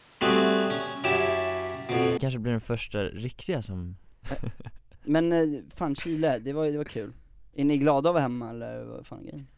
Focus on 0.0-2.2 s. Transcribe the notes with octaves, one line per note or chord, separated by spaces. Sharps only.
G3 A3 B3 C4 F#4 G#4
C#4
F#2 C#4 E4 G4 A5
F2 B2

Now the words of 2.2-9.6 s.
kanske blir den första riktiga som Men eh, fan Chile, det var, det var kul Är ni glada att vara hemma eller vad fan är grejen?